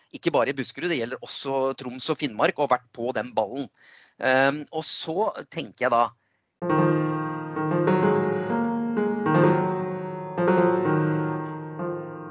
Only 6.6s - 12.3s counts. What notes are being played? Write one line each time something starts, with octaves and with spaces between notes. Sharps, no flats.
F3
D#3
F3
D#3
F3
F#3
G#3
A#3
G#3
D#3
F3
F#3
F3
F#3
F3
D#3
F3